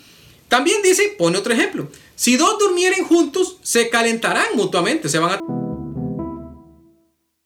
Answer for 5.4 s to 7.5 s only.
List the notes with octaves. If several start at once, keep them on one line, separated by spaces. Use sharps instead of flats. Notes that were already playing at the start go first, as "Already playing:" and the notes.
Already playing: E4
C3 E3 G#3 B3
D2
C3 E3 G#3 B3
D2 E4